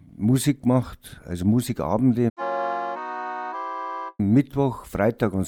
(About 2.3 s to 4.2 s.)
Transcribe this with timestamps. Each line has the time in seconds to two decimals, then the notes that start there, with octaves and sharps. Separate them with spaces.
2.38 F#3 A#3 C#4 F4
2.95 B3 D#4 F#4
3.52 E4 G4 C5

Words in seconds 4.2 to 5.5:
Mittwoch, Freitag und